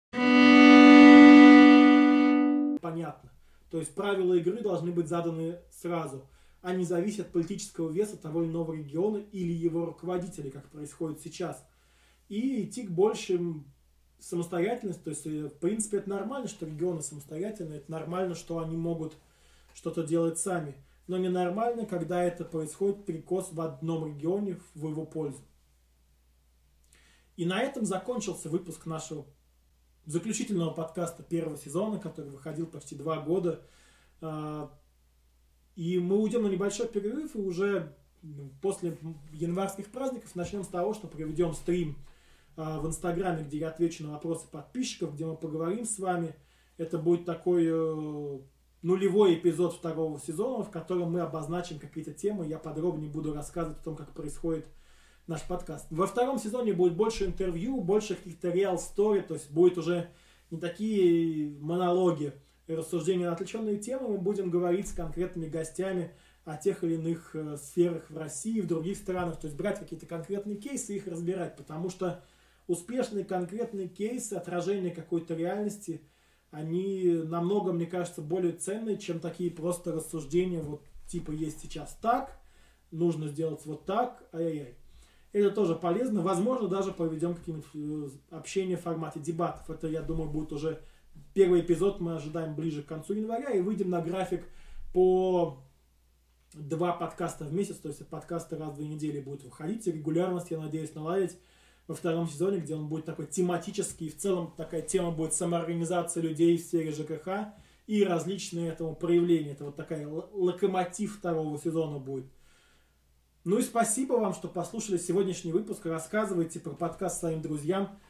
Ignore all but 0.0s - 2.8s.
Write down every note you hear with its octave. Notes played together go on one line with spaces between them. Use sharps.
B3 D4